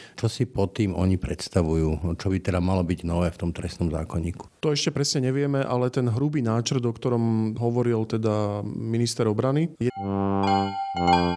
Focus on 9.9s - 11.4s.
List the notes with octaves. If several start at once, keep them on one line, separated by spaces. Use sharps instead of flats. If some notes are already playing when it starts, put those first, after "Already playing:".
Already playing: G5
G2
A5
G5
F2 G5
G5
A5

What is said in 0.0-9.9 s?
Čo si pod tým oni predstavujú? Čo by teda malo byť nové v tom trestnom zákonníku? To ešte presne nevieme, ale ten hrubý náčrt, o ktorom hovoril teda minister obrany, je